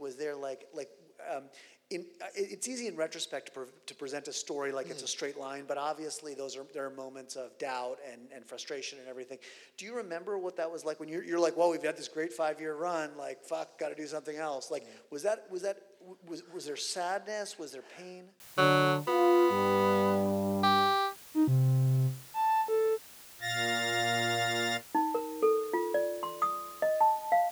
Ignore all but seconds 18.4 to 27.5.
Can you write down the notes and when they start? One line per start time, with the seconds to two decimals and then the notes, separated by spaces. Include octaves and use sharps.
18.58 D3 F#3
19.07 B3 F4
19.52 G2 G3
20.63 G4
21.35 D#4
21.48 C3
22.34 A5
22.68 A4
23.41 A#2 F5 A6 A#6
24.95 D#4
25.15 A#4
25.43 A4
25.73 F4
25.94 D5
26.23 C6
26.42 D#6
26.82 D#5
27.01 A5
27.32 F5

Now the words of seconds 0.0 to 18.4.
Was there like like um, in, uh, it's easy in retrospect to, pre- to present a story like it's a straight line, but obviously those are there are moments of doubt and, and frustration and everything. Do you remember what that was like when you're, you're like, well, we've had this great five year run, like fuck, got to do something else. Like was that was that was was there sadness? Was there pain?